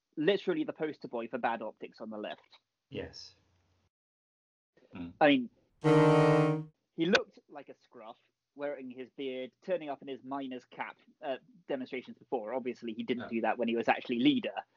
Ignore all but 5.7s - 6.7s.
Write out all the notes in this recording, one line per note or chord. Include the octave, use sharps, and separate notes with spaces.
D3 D#3